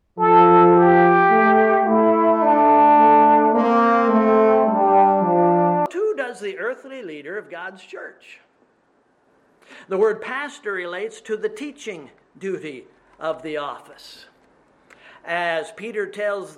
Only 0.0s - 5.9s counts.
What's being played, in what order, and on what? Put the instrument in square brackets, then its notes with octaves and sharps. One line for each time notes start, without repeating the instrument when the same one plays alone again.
[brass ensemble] F3 [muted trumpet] A4
[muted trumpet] G4
[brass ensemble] A3
[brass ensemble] A3 [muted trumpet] E4
[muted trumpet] D4
[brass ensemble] A3
[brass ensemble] A#3 [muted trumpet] C4
[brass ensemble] A3
[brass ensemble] G3 [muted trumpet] D4
[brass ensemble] F3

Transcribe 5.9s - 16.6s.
too does the earthly leader of God's church. The word pastor relates to the teaching duty of the office. As Peter tells